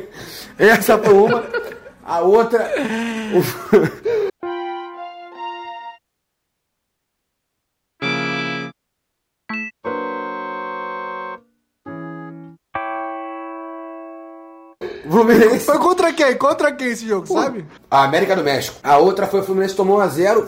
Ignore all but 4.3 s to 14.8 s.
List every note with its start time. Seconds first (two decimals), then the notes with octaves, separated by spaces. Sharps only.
4.43 F4 G5 B5
4.94 F5
5.35 F5 A#5
8.02 C#3 F3 A#3 E4 D6
9.49 A3 E4 B6 E7
9.85 F#3 A#3 D4 B4 C5 C#6
11.86 E3 C#4 G#4
12.75 E4 C#5 G5 D6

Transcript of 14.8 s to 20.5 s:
Fluminense. Foi contra quem? Contra quem esse jogo, sabe? A América do México. A outra foi o Fluminense tomou 1x0.